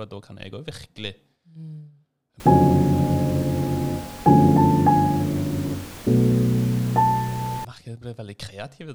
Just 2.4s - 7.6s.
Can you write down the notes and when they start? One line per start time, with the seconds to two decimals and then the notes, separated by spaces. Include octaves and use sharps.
2.46 F#1 F2 D3 F#3 G#5
4.26 G1 F#2 D3 F3 A3 G#5
4.56 A5
4.86 G#5
6.06 B1 B2 F#3 A3
6.96 A5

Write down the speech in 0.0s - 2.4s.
det. Da kan jeg òg virkelig Jeg